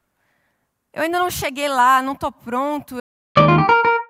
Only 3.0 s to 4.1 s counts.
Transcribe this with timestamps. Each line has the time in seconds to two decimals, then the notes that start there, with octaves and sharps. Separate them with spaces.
3.37 D#2 D#3 G#3 D#4 D5
3.48 F4
3.58 G4
3.69 A#4
3.85 A#4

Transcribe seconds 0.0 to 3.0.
Eu ainda não cheguei lá, não estou pronto,